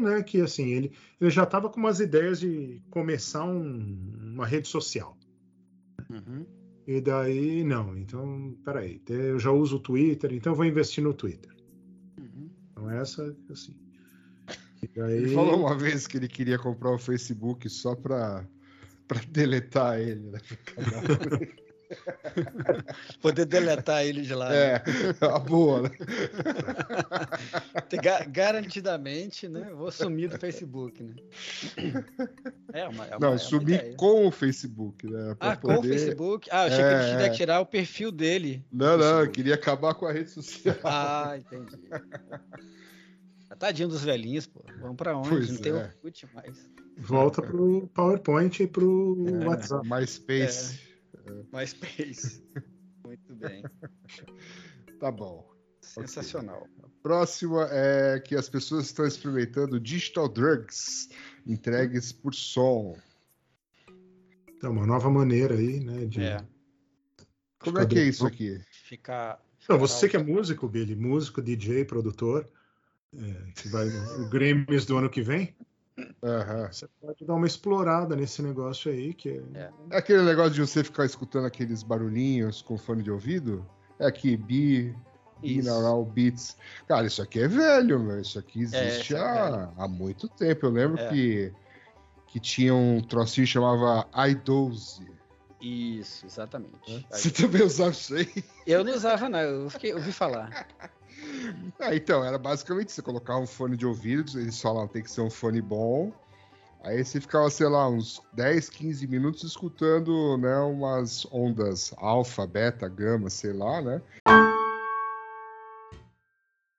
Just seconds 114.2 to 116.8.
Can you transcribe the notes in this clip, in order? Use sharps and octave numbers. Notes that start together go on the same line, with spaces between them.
A4 C#6 G6